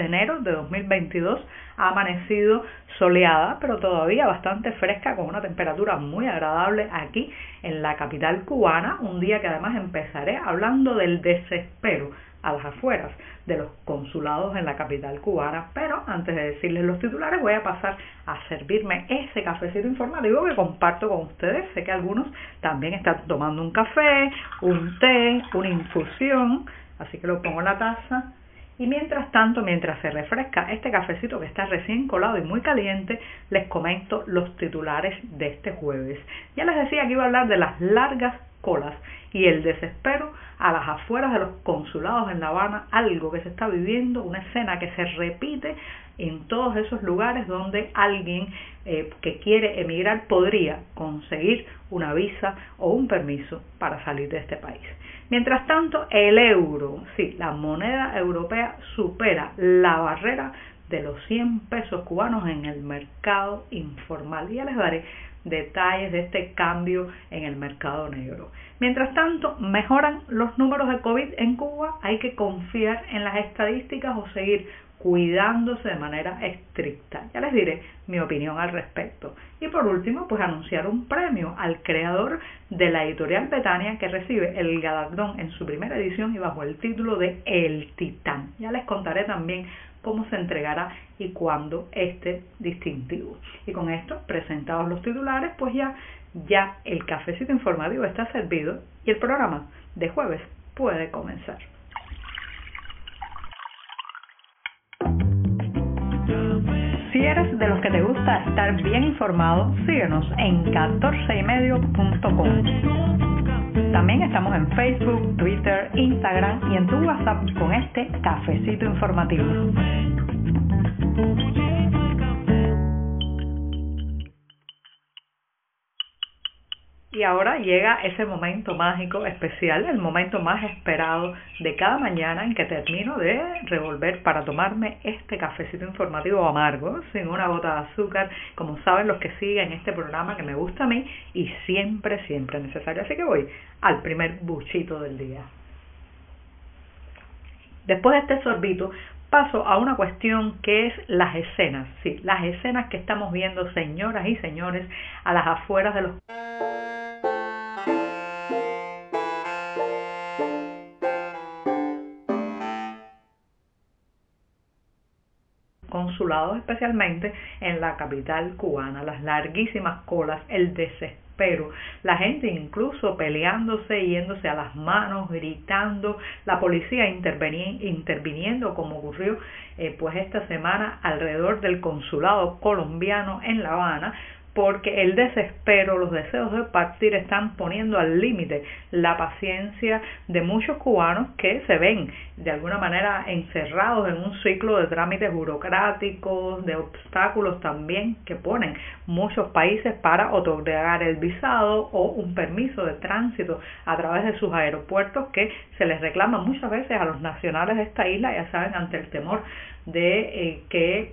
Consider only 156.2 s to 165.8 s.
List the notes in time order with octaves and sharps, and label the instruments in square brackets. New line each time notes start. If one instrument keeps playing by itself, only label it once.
[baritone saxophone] A#3
[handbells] F4 A4 D5 F5 A5
[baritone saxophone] A3 [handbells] F4 A4 C5 G5
[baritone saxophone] G3
[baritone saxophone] F3 [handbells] C4 E4 A4 D5 A5
[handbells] C4 F4 A#4 F5
[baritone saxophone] E3 [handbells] F4 A4 E5 A5
[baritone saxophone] F3
[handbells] F4 A#4 D5 A5
D4 A4 D5 A5
[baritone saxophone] F3 [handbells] F4 C5 G5
[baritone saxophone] E3
[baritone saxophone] D3 [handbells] D4 G4 C5 G5
[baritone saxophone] G2 [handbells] A3 C4 G4 D5
[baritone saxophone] A2